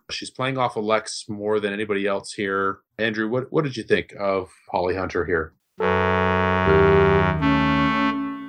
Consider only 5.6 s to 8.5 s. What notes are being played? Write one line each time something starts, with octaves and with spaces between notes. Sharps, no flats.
F#2 A4 B4
D#2 D#3 G4 F6
A3 C#4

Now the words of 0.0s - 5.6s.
She's playing off of Lex more than anybody else here. Andrew, what what did you think of Holly Hunter here?